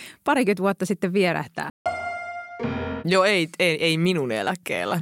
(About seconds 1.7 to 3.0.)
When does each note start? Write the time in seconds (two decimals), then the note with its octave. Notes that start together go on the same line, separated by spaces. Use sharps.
1.86 F5
2.60 F1 A#3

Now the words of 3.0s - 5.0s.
Joo, ei, ei, ei minun eläkkeellä.